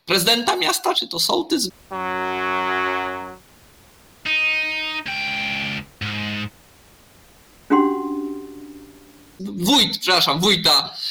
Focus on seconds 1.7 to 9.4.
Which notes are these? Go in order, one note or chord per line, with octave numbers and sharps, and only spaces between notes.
F#2 F#3
D#4
C#2 G5
G#2
C#4 D4 F#4 G4 F#5 C6